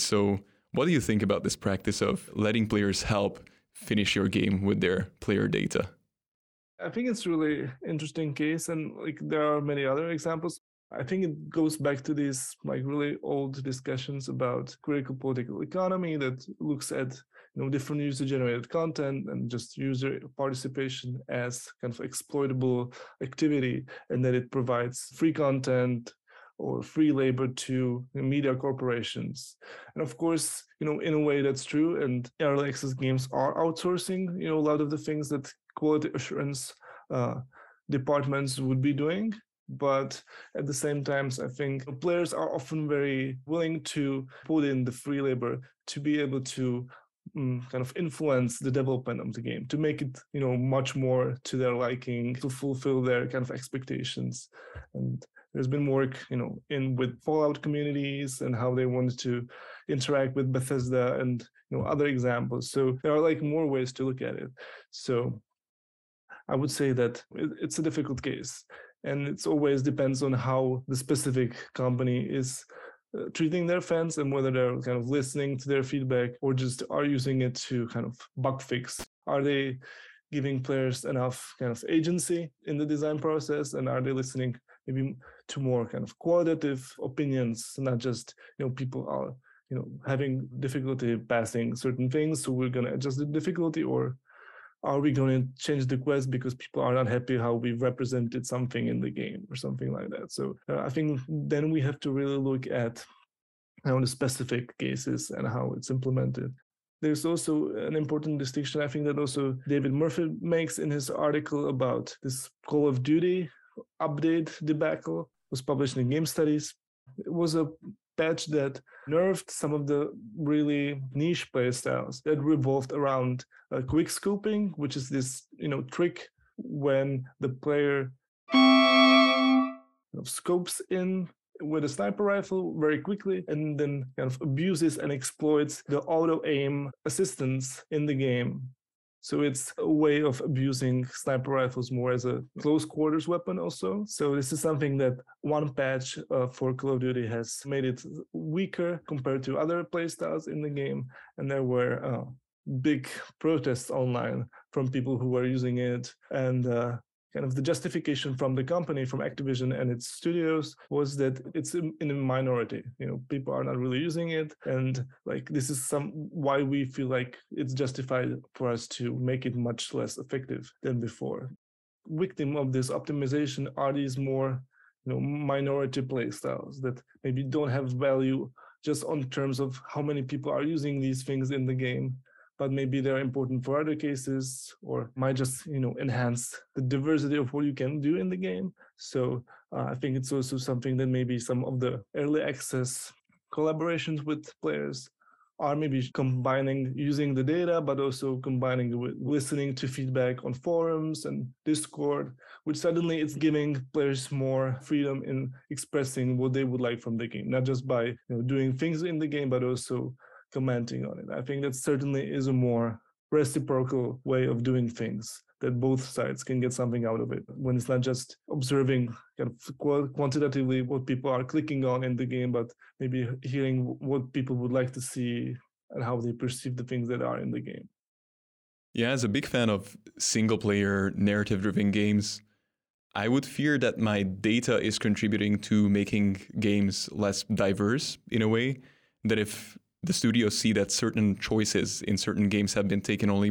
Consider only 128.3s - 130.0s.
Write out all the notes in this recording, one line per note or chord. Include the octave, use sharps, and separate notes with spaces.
C4 E5 C#6 D6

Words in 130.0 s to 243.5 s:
scopes in with a sniper rifle very quickly and then kind of abuses and exploits the auto aim assistance in the game. So it's a way of abusing sniper rifles more as a close quarters weapon also. So this is something that one patch uh, for Call of Duty has made it weaker compared to other playstyles in the game. And there were uh, big protests online from people who were using it and uh, kind of the justification from the company, from Activision and its studios, was that it's in, a minority. You know, people are not really using it, and like this is some why we feel like it's justified for us to make it much less effective than before. Victim of this optimization are these more you know minority play styles that maybe don't have value just on terms of how many people are using these things in the game but maybe they're important for other cases or might just you know enhance the diversity of what you can do in the game. So uh, i think it's also something that maybe some of the early access collaborations with players are maybe combining using the data but also combining with listening to feedback on forums and discord which suddenly it's giving players more freedom in expressing what they would like from the game not just by you know, doing things in the game but also commenting on it. I think that certainly is a more reciprocal way of doing things that both sides can get something out of it when it's not just observing kind of quantitatively what people are clicking on in the game, but maybe hearing what people would like to see and how they perceive the things that are in the game. Yeah, as a big fan of single player narrative driven games, I would fear that my data is contributing to making games less diverse in a way. That if the studios see that certain choices in certain games have been taken only